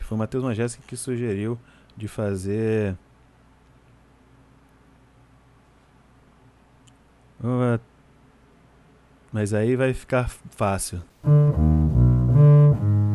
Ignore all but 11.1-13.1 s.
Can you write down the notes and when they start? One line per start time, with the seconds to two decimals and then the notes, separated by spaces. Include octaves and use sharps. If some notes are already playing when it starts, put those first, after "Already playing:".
11.24 D3
11.55 D#2
11.91 B1
12.32 D3
12.76 G#2